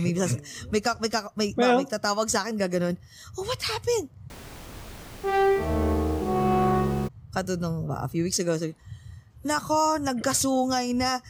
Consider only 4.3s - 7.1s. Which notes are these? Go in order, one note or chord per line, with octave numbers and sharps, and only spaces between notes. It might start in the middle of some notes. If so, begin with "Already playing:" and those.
G4
D#2 A3
C#2 F#4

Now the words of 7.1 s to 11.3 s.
Katulad nung a few weeks ago. Sabi, Nako, nagkasungay na.